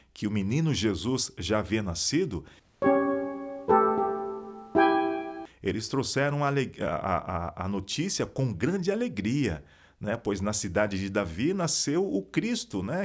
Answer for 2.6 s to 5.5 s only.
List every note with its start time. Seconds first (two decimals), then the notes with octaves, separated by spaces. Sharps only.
2.82 C#4 G4 C#5
3.68 A3 G4 A4 B4
3.98 G4
4.75 E4 G4 G5 G#5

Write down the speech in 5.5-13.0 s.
eles trouxeram a, a, a notícia com grande alegria, né? pois na cidade de Davi nasceu o Cristo, né?